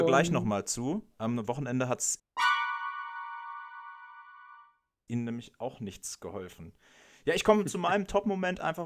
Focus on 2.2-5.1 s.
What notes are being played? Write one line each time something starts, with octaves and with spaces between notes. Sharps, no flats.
A#5 B5 C#6 D6 F#6